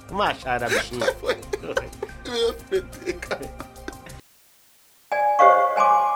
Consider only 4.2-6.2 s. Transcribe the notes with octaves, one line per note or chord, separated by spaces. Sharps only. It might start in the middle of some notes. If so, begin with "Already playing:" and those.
D5 G#5
G4 C5 C#5 D#5 F5 C#6
C#5 G#5 A5 C6 D6